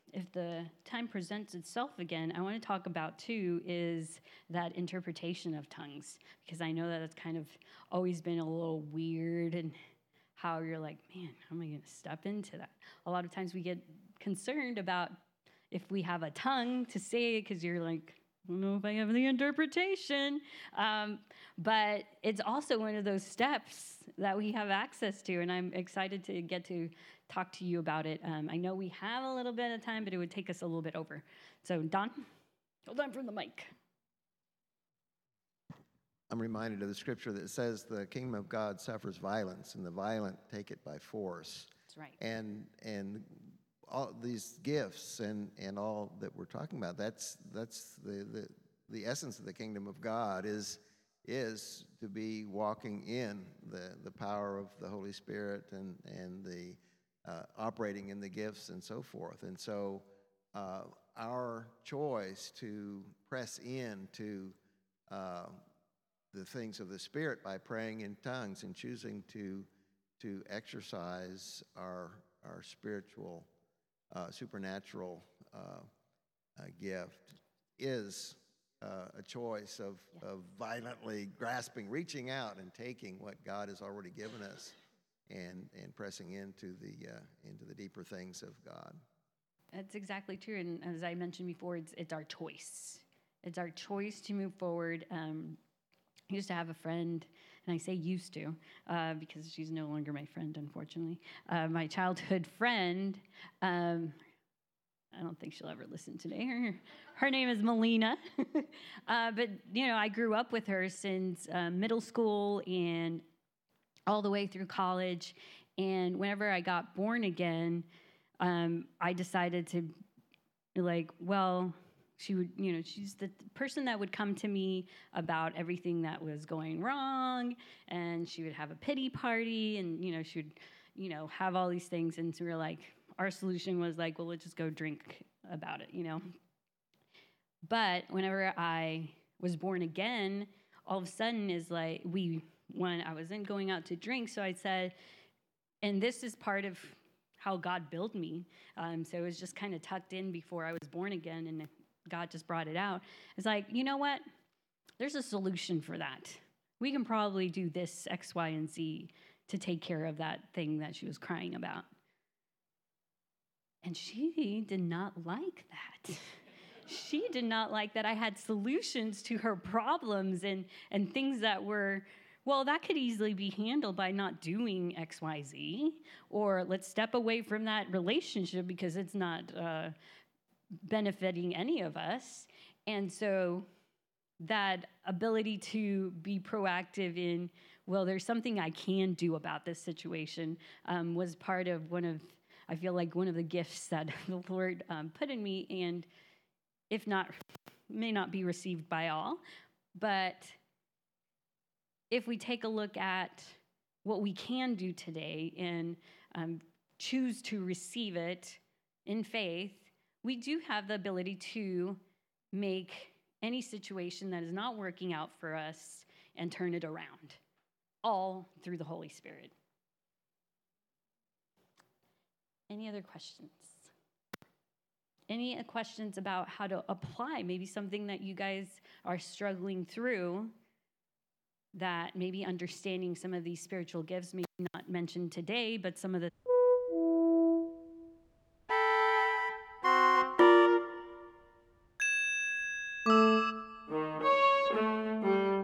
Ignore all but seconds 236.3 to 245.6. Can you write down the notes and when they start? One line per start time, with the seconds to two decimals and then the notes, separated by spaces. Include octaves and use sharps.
236.48 B4
236.91 E4
238.70 A4 G5 B5
239.84 C4 F#4 C6
240.39 F4 A#4 D5
242.00 G#6 E7
243.06 A3 D6 E6
243.90 D#3
244.21 C#5
244.74 A3
245.23 G3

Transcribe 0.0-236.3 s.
if the time presents itself again, I want to talk about too is that interpretation of tongues, because I know that it's kind of always been a little weird and how you're like, man, how am I going to step into that? A lot of times we get concerned about if we have a tongue to say it because you're like, I don't know if I have the interpretation. Um, but it's also one of those steps that we have access to, and I'm excited to get to talk to you about it. Um, I know we have a little bit of time, but it would take us a little bit over. So, Don, hold on from the mic. I'm reminded of the scripture that says the kingdom of God suffers violence, and the violent take it by force. That's right. And and all these gifts and, and all that we're talking about, that's, that's the, the, the essence of the kingdom of God is, is to be walking in the, the power of the Holy Spirit and, and the uh, operating in the gifts and so forth. And so uh, our choice to press into uh, the things of the Spirit by praying in tongues and choosing to, to exercise our, our spiritual uh, supernatural uh, uh, gift is uh, a choice of, of violently grasping, reaching out, and taking what God has already given us and, and pressing into the, uh, into the deeper things of God. That's exactly true. And as I mentioned before, it's, it's our choice. It's our choice to move forward. Um, I used to have a friend, and I say used to uh, because she's no longer my friend, unfortunately. Uh, my childhood friend, um, I don't think she'll ever listen today. Her, her name is Melina. uh, but, you know, I grew up with her since uh, middle school and all the way through college. And whenever I got born again, um, I decided to, like, well, she would you know she's the person that would come to me about everything that was going wrong and she would have a pity party and you know she would you know have all these things and so we were like our solution was like well let's just go drink about it you know but whenever i was born again all of a sudden is like we when i wasn't going out to drink so i said and this is part of how God built me. Um, so it was just kind of tucked in before I was born again. And God just brought it out. It's like, you know what? There's a solution for that. We can probably do this X, Y, and Z to take care of that thing that she was crying about. And she did not like that. she did not like that I had solutions to her problems and, and things that were, well, that could easily be handled by not doing XYZ, or let's step away from that relationship because it's not uh, benefiting any of us. And so that ability to be proactive in, well, there's something I can do about this situation um, was part of one of, I feel like one of the gifts that the Lord um, put in me. And if not, may not be received by all. But if we take a look at what we can do today and um, choose to receive it in faith, we do have the ability to make any situation that is not working out for us and turn it around, all through the Holy Spirit. Any other questions? Any questions about how to apply maybe something that you guys are struggling through? That maybe understanding some of these spiritual gifts, maybe not mentioned today, but some of the